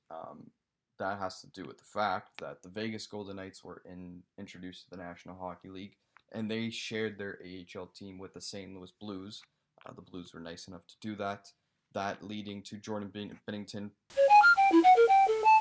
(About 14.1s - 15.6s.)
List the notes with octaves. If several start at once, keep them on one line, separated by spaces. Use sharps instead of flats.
C#5
G#5
F6
G5
E4
F#5
A#4
G5
A4
A5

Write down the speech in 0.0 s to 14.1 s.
Um, that has to do with the fact that the Vegas Golden Knights were in, introduced to the National Hockey League, and they shared their AHL team with the St. Louis Blues. Uh, the Blues were nice enough to do that. That leading to Jordan Ben- Binnington